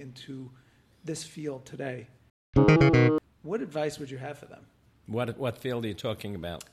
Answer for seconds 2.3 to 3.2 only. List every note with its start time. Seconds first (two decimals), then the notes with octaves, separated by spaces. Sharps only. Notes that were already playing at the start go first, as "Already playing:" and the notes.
2.56 G#2 C#3
2.68 D#3
2.75 E3
2.81 C#3
2.93 B2 D#3